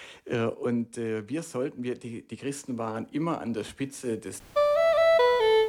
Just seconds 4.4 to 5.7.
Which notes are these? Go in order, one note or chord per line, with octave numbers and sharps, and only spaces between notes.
D5
E5
D5
E5
B4
A4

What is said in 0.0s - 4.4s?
Äh, und äh, wir sollten, wir, die, die Christen waren immer an der Spitze des